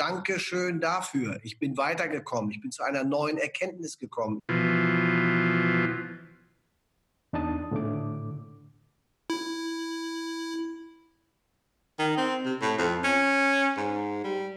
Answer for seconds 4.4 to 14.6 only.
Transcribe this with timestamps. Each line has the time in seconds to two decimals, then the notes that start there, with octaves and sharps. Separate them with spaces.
4.49 B2 E3 F3
7.33 E2 D4 D#4 A5 D#6
7.71 A2 D3 A3 D6
9.30 E4
11.99 D#3
12.17 C4
12.45 C3
12.61 A2
12.78 F2
13.04 C#4
13.77 G#2
14.24 G3